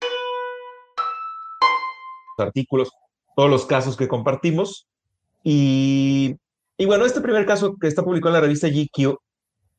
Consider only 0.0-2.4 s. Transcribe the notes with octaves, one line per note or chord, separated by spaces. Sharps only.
B4
E6
C6